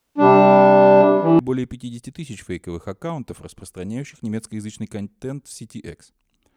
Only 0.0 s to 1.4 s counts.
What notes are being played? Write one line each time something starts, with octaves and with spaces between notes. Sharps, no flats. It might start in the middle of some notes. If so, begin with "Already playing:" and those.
C3 G3 D4
E3